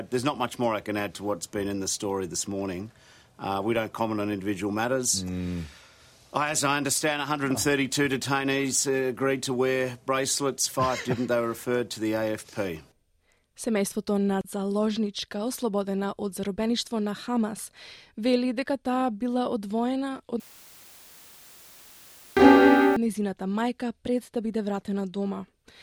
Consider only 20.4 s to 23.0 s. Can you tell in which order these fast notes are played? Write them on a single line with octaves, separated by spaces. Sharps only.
G4 B3 C#4 D4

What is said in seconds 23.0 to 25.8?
незината мајка пред да биде вратена дома.